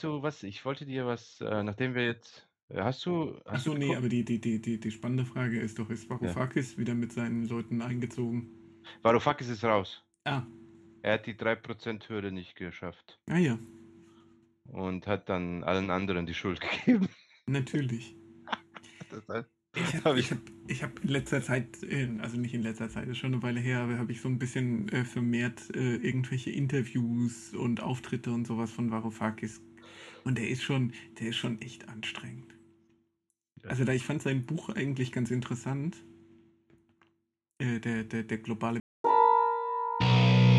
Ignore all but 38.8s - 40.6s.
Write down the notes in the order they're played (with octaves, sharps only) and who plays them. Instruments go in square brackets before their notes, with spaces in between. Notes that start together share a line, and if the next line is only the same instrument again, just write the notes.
[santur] A#4 A5 B5
[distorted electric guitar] B1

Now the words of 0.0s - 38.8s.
du was, ich wollte dir was, äh, nachdem wir jetzt, hast du, hast Achso, du nee, geguckt? aber die, die, die, die, die spannende Frage ist doch, ist Varoufakis wieder mit seinen Leuten eingezogen? Varoufakis ist raus. Ah, Er hat die 3%-Hürde nicht geschafft ah ja, und hat dann allen anderen die Schuld gegeben. natürlich. Das heißt, Ich Hab habe ich- hab, ich hab in letzter Zeit, also nicht in letzter Zeit, ist schon eine Weile her, aber habe ich so ein bisschen äh, vermehrt äh, irgendwelche Interviews und Auftritte und sowas von Varoufakis. Und der ist schon, der ist schon echt anstrengend. Also da ich fand sein Buch eigentlich ganz interessant, äh, der, der, der globale